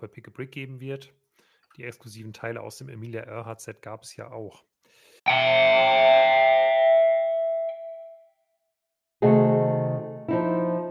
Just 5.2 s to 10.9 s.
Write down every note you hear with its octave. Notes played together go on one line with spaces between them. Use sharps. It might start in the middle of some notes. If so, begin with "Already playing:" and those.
E5 G5
C3 D#3 A3 F#4 G#4
F3 D#4 E4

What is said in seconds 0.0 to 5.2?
bei Pick a Brick geben wird. Die exklusiven Teile aus dem Emilia Earhart Set gab es ja auch.